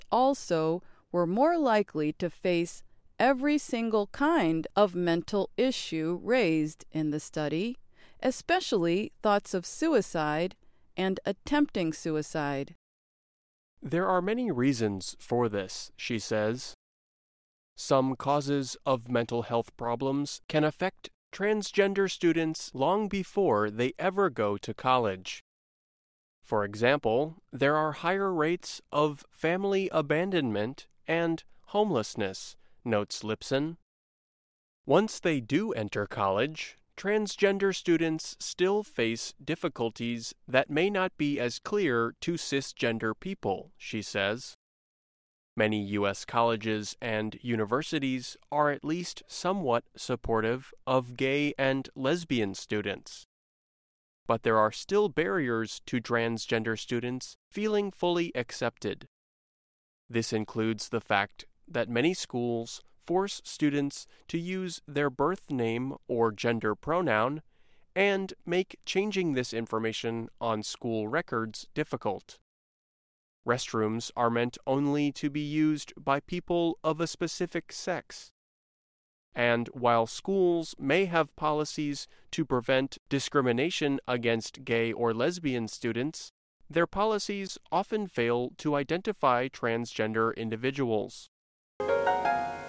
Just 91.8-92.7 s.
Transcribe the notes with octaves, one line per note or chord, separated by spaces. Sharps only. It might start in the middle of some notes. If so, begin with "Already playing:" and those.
Already playing: F2 G#4 C5
A#4 C#5
F#5 A#5
F5 G#5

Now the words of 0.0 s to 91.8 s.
also were more likely to face every single kind of mental issue raised in the study, especially thoughts of suicide and attempting suicide. There are many reasons for this, she says. Some causes of mental health problems can affect transgender students long before they ever go to college. For example, there are higher rates of family abandonment and homelessness, notes Lipson. Once they do enter college, transgender students still face difficulties that may not be as clear to cisgender people, she says. Many U.S. colleges and universities are at least somewhat supportive of gay and lesbian students. But there are still barriers to transgender students feeling fully accepted. This includes the fact that many schools force students to use their birth name or gender pronoun and make changing this information on school records difficult. Restrooms are meant only to be used by people of a specific sex. And while schools may have policies to prevent discrimination against gay or lesbian students, their policies often fail to identify transgender individuals.